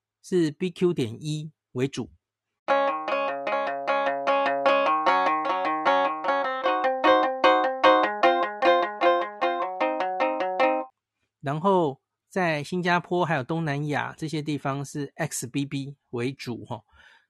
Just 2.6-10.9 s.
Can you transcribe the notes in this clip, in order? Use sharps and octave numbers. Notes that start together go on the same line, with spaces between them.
G#3 C#4
D#3
G#3 C#4
C#3
G#3
C#4
C#3
G#3 C#4
C#3
G#3 C#4
C#3
G#3 C#4
D#3
F#3 C#4
D#3
F#3 C#4
D#3
F#3 C#4
D#3
F#3 C#4
C4
D#4 F#4 C5
C4
D#4 F#4 C5
C4
D#4 F#4 C5
C4
D#4 F#4 C5
G#3
C4 F4 C5
G#3
C4 F4 C5
G#3
C4 F4 C5
G#3
C4 F4 C5
F#3
C4 D#4
F#3
C4 D#4
F#3
C4 D#4